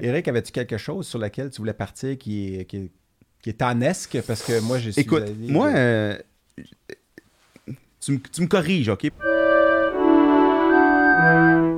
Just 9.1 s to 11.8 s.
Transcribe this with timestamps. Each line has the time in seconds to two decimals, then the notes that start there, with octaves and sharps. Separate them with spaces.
9.23 E4 C#5 D5 G6
9.93 D4 E4 F#4 A4 D5
10.70 F#5 D#6 G6
11.15 E3